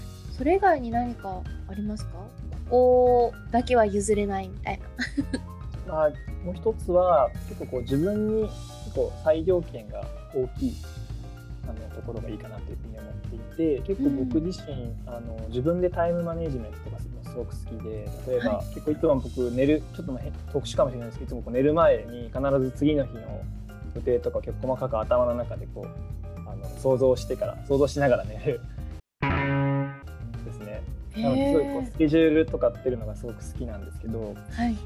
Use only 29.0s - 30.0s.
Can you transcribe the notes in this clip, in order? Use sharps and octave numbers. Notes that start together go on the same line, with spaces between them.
C#3
E2
C#3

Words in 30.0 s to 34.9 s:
ですね。なのですごいこうスケジュールとかってるのがすごく好きなんですけど、はい。